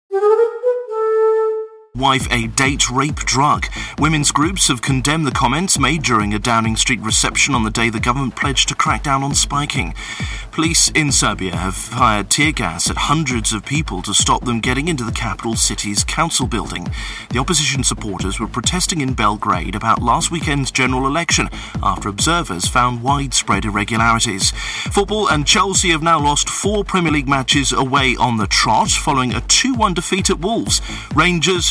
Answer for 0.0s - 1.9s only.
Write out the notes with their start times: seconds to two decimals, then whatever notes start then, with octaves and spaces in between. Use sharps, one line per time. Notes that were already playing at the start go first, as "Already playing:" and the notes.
0.12 G4
0.20 G#4
0.28 A4
0.36 A#4
0.63 B4
0.88 A4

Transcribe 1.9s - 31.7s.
wife a date rape drug. Women's groups have condemned the comments made during a Downing Street reception on the day the government pledged to crack down on spiking. Police in Serbia have fired tear gas at hundreds of people to stop them getting into the capital city's council building. The opposition supporters were protesting in Belgrade about last weekend's general election after observers found widespread irregularities. Football and Chelsea have now lost four Premier League matches away on the trot following a 2 1 defeat at Wolves. Rangers